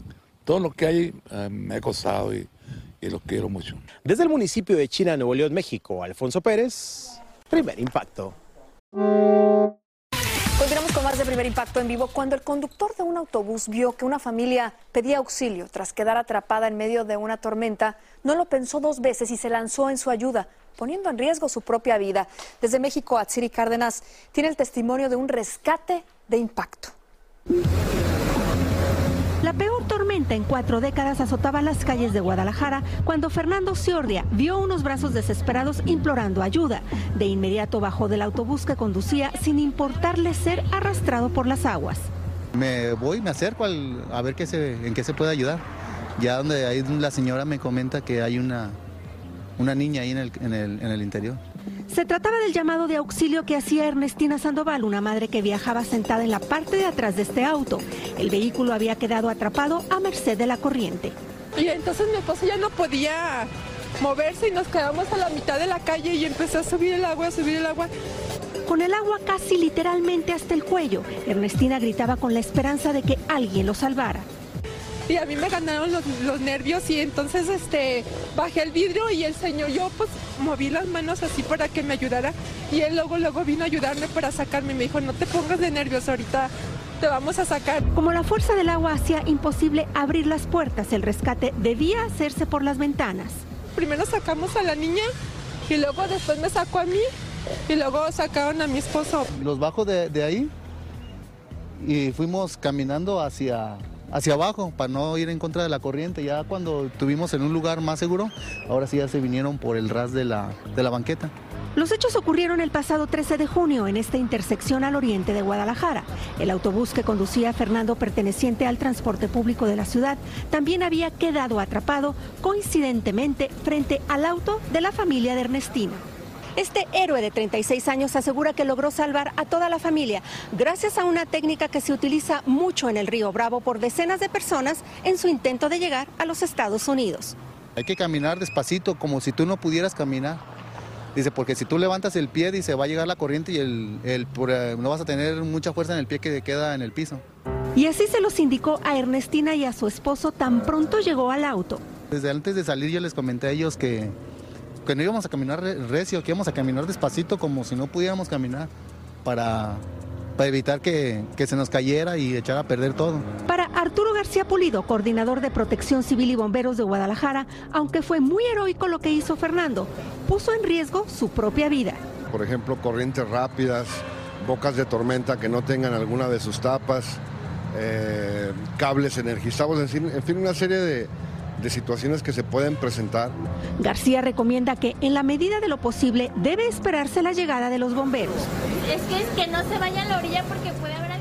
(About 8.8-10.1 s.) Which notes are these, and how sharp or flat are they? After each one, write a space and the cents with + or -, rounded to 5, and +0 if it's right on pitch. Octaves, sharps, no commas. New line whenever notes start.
G#3 +20 G4 +0